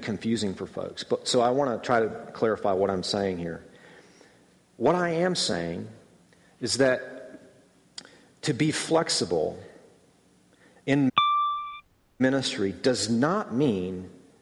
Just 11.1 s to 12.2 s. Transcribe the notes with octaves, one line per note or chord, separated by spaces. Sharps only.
D6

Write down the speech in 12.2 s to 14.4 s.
ministry does not mean